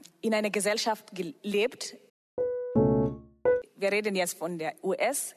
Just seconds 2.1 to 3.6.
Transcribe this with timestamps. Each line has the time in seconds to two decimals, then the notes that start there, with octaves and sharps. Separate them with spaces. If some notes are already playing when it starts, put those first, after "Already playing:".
2.38 B4
2.75 C#2 B2 A3 C#4
3.45 B4